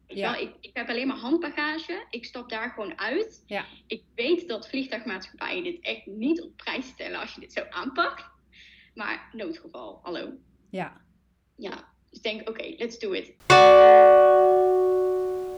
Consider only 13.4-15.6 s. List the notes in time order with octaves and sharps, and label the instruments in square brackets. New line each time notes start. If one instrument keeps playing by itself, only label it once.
[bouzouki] F#4 D5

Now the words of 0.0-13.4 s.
Ja. Ik, ik heb alleen maar handbagage. Ik stap daar gewoon uit. Ja. Ik weet dat vliegtuigmaatschappijen dit echt niet op prijs stellen als je dit zo aanpakt. Maar noodgeval, hallo. Ja. Ja, dus ik denk, oké, let's do it.